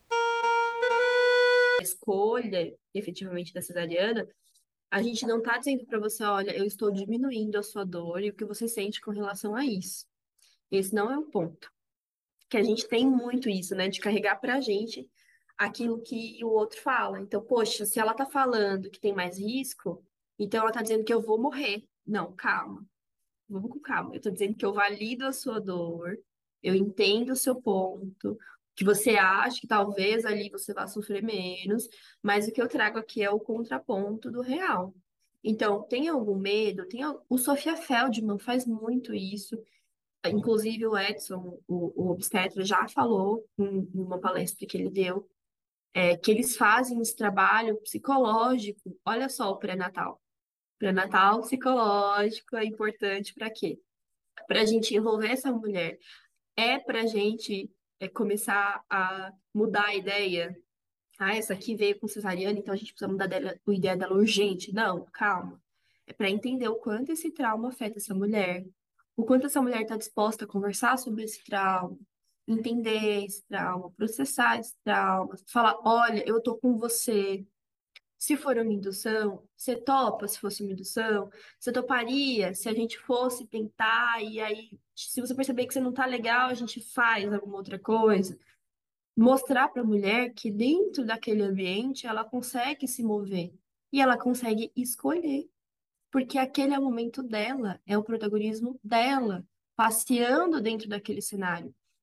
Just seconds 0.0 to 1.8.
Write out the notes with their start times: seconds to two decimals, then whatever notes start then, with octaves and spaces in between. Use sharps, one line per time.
0.11 A#4
0.43 A#4
0.82 B4
0.90 A#4
0.99 B4